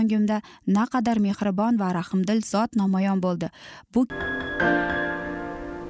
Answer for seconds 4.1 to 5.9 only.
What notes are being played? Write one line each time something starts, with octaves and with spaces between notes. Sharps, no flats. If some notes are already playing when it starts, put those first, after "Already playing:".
Already playing: C3 F3 G#6
G#6
G#6
F3 A#3 D4 G6
G#6